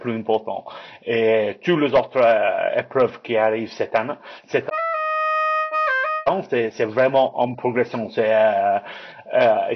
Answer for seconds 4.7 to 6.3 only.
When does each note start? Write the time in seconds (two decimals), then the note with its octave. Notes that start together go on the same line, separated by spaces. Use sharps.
4.72 D#5
4.78 E5
4.94 D#5
5.73 D#5
5.88 C5
6.04 D#5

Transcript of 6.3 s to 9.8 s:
année, c'est, c'est vraiment en progression. C'est euh, euh